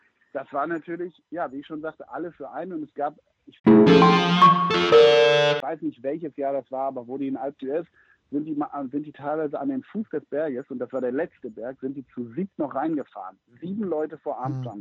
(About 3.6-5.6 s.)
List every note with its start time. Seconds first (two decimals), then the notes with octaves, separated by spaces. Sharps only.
3.67 A3 E4 G#4
3.87 F3 C#4 G#4 A4
4.02 G5 C6
4.42 C#6
4.71 F4 A4
4.92 A4 A#4 D5